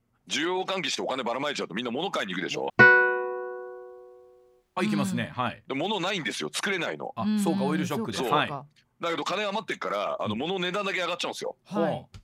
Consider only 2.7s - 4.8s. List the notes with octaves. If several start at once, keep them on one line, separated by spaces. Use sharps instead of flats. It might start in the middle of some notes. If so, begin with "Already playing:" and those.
F#4 B4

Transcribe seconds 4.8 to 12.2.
あ行きますね。はい。で物ないんですよ。作れないの。あそうかオイルショックで。そう、はい、だけど金余ってっからあの物の値段だけ上がっちゃうんですよ、はい、